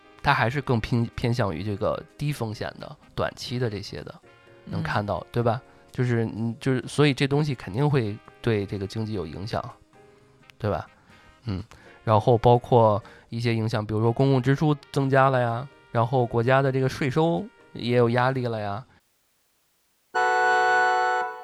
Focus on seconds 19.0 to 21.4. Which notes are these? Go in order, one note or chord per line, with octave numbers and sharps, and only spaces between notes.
F#4 A4 B4 F#6